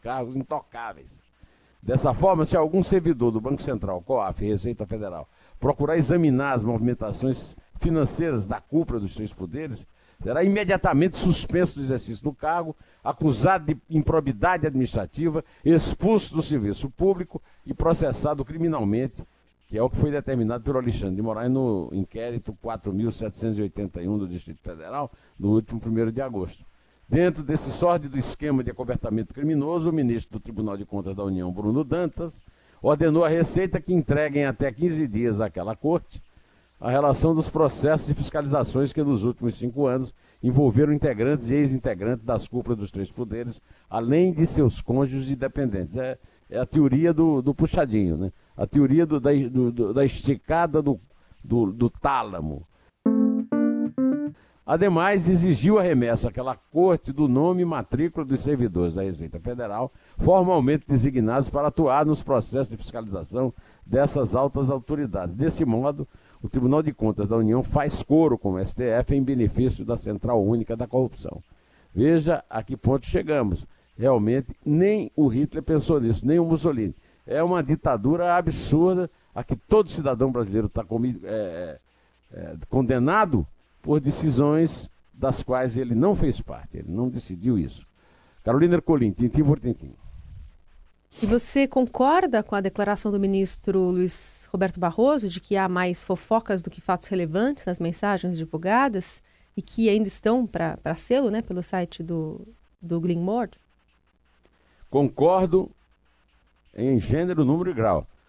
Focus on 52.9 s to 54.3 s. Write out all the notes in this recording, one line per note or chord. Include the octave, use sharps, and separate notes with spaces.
A3 C4
A#3 D4
C4
D4